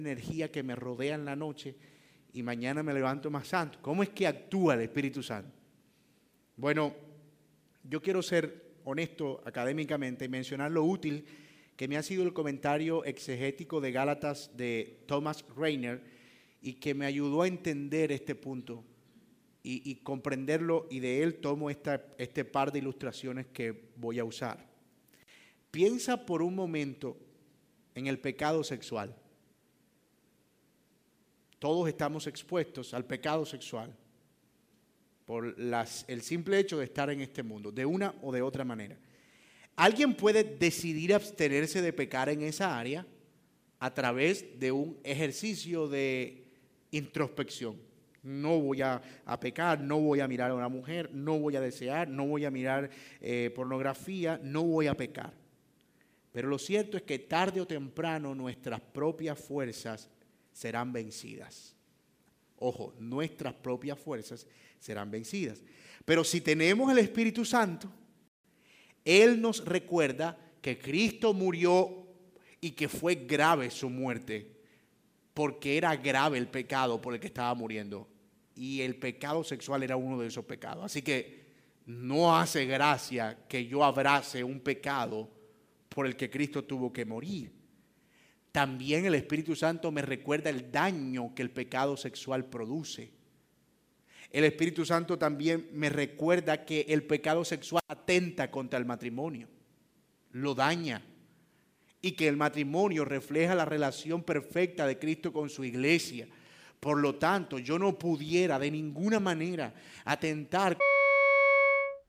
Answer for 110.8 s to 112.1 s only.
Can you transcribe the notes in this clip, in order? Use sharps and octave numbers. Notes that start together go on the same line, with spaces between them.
C#5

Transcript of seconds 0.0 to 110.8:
energía que me rodea en la noche y mañana me levanto más santo. ¿Cómo es que actúa el Espíritu Santo? Bueno, yo quiero ser honesto académicamente y mencionar lo útil que me ha sido el comentario exegético de Gálatas de Thomas Reiner y que me ayudó a entender este punto y, comprenderlo y de él tomo esta, este par de ilustraciones que voy a usar. Piensa por un momento en el pecado sexual. Todos estamos expuestos al pecado sexual por las, el simple hecho de estar en este mundo, de una o de otra manera. Alguien puede decidir abstenerse de pecar en esa área a través de un ejercicio de introspección. No voy a, pecar, no voy a mirar a una mujer, no voy a desear, no voy a mirar eh, pornografía, no voy a pecar. Pero lo cierto es que tarde o temprano nuestras propias fuerzas serán vencidas. Ojo, nuestras propias fuerzas serán vencidas. Pero si tenemos el Espíritu Santo, él nos recuerda que Cristo murió y que fue grave su muerte, porque era grave el pecado por el que estaba muriendo. Y el pecado sexual era uno de esos pecados. Así que no hace gracia que yo abrace un pecado por el que Cristo tuvo que morir. También el Espíritu Santo me recuerda el daño que el pecado sexual produce. El Espíritu Santo también me recuerda que el pecado sexual atenta contra el matrimonio, lo daña y que el matrimonio refleja la relación perfecta de Cristo con su iglesia. Por lo tanto, yo no pudiera de ninguna manera atentar